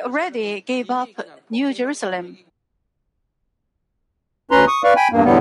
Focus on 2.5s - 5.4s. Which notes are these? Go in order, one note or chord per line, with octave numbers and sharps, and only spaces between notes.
D2 C#4 B4 A#5 C6
C#6 D#6
B4 D5 F5 C#6
G5 G#5 B5
E2 G2 A#3
E2 A2 D3 G3 B3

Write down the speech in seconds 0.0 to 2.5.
already gave up New Jerusalem